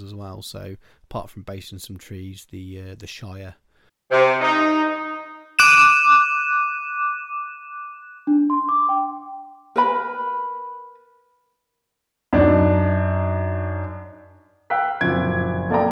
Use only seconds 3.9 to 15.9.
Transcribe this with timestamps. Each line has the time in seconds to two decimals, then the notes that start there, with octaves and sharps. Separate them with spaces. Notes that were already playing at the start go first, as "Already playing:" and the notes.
4.11 C3
4.41 D#4
5.59 D6 F#6 D#7 E7
8.27 D4
8.50 C6
8.69 D6
8.89 G5
9.76 A#4 B4 B5
12.33 F#2 D4 D#4
14.70 F5 G5 E6 F#6 B6
15.01 F#1 F2 A#2 G#6 D7
15.70 A#3 A4 D5 F5 G5 A#5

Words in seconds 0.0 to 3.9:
as well. So apart from basing some trees, the uh, the Shire